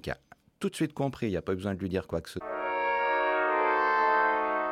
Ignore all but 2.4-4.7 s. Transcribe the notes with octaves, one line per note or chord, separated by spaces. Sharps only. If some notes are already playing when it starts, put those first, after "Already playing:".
Already playing: A3 D#4 F#4
A#4 C#5
A#3 D#4 F#4
A4 C5
A3 D#4 F#4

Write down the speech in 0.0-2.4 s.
qui a tout de suite compris, il n'y a pas besoin de lui dire quoi que ce